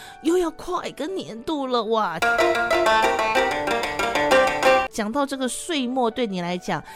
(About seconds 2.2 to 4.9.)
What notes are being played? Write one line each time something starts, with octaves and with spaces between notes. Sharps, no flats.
A#3
F4 A#4 E5
A#3
F4 A#4 E5
A3
C4 G4 A#4
A3
C4 G4 A#4
D3
G3 A#3
D3
G3 A#3
D3
G3 C4 G4
D3
G3 C4 G4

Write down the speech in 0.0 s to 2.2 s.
又要跨一个年度了，哇！